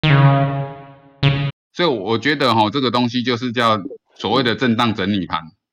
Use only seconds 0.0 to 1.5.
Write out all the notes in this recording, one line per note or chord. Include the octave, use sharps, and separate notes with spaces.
D#3
C#3
C#3